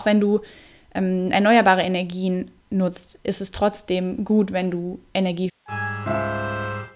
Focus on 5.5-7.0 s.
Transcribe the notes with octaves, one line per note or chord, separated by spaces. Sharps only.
G#2 G3 G#5 E6
C#2 C5 E5